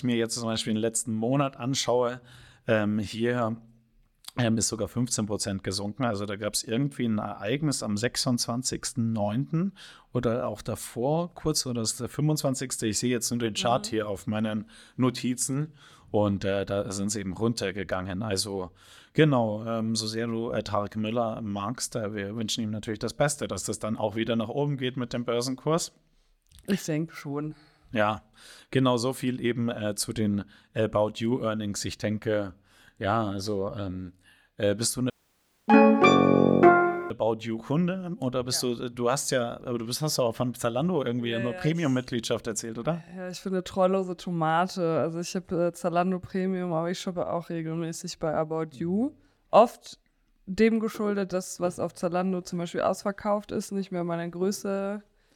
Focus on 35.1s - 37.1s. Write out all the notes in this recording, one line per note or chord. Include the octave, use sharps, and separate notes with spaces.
A3 C#4 G#5
F#1 F#4 D6
F4